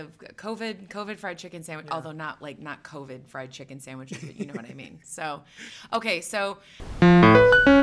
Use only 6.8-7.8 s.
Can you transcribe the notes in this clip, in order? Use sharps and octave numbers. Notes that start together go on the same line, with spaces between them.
F3
A2
B4
F#6
C#4